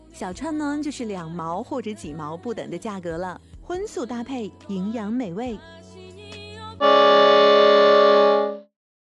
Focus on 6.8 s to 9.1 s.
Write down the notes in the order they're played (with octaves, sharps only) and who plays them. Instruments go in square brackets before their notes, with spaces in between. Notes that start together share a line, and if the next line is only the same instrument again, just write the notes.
[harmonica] G#3 C#4 D5